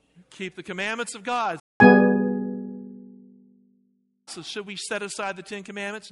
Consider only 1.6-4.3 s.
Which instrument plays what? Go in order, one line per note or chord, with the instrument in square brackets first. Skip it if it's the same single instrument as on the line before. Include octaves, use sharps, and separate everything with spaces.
[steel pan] G3 B3 G#4 G#5